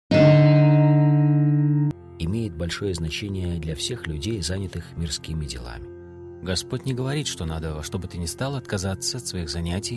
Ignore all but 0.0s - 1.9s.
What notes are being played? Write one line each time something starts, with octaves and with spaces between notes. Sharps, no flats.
D3 D#4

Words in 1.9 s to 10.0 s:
имеет большое значение для всех людей, занятых мирскими делами. Господь не говорит, что надо во что бы ты ни стал отказаться от своих занятий